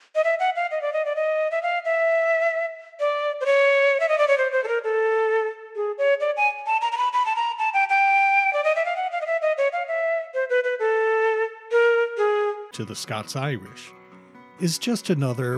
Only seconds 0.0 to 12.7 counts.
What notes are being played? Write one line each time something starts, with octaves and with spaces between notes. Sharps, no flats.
D#5
E5
F#5
F5
D#5
D5
D#5
D5
D#5
E5
F5
E5
D5
C5
C#5
E5
D#5
D5
C#5
C5
C5
A4
A#4
A4
G#4
C#5
D5
G#5
A5
A#5
A#5
B5
B5
A5
A#5
A5
G5
G5
D5
D#5
E5
F5
F#5
F5
D#5
E5
D#5
C#5
F5
E5
C5
B4
B4
A4
A#4
G#4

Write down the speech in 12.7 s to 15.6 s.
to the Scots Irish is just another